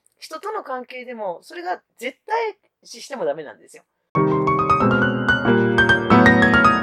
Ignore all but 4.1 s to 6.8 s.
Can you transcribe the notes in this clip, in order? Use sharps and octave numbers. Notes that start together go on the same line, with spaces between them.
C3 D#3 G3 C#6
C6
C#6
D#6
D#6
B2 G#3 C4 E6
F6
F#6
F#6
A#2 G3 A#3
G6
G6
A2 F#3 B3 E6
A#6
G#6
F6
D#6